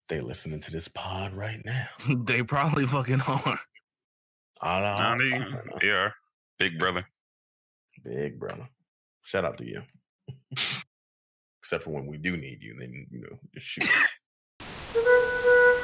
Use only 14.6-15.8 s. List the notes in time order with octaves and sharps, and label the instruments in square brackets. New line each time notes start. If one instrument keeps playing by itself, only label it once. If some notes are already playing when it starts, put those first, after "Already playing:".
[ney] A#4
B4
B4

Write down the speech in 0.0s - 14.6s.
they listening to this pod right now. they probably fucking are. I Nah, they, ah, ah. they are big brother. Big brother. Shout out to you. Except for when we do need you, then you know, just shoot.